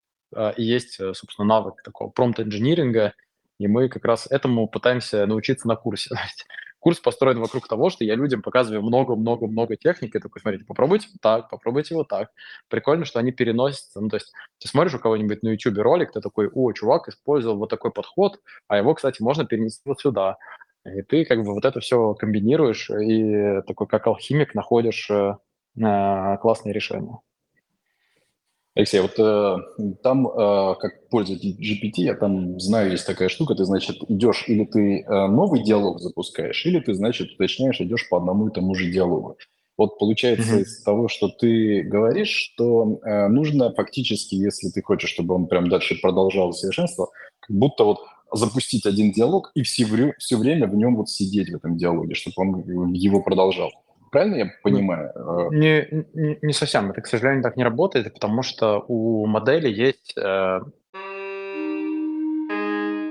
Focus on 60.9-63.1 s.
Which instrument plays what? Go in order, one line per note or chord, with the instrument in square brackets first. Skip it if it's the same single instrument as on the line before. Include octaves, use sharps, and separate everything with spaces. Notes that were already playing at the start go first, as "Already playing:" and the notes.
[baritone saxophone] G3
[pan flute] D#4
[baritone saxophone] G#3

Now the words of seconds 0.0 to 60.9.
а, и есть, э, собственно, навык такого промпт-инжиниринга, и мы как раз этому пытаемся научиться на курсе. Курс построен вокруг того, что я людям показываю много-много-много техник, и такой, смотрите, попробуйте вот так, попробуйте вот так. Прикольно, что они переносятся. Ну, то есть ты смотришь у кого-нибудь на YouTube ролик, ты такой, о, чувак использовал вот такой подход, а его, кстати, можно перенести вот сюда. И ты как бы вот это все комбинируешь и такой как алхимик находишь э, классные решения. Алексей, вот э, там, э, как пользователь GPT, я там знаю, есть такая штука, ты, значит, идешь, или ты э, новый диалог запускаешь, или ты, значит, уточняешь, идешь по одному и тому же диалогу. Вот получается mm-hmm. из того, что ты говоришь, что э, нужно фактически, если ты хочешь, чтобы он прям дальше продолжал совершенство, как будто вот запустить один диалог и все, все время в нем вот сидеть в этом диалоге, чтобы он его продолжал. Правильно я понимаю? Э, не, не, не совсем. Это, к сожалению, так не работает, потому что у модели есть, э,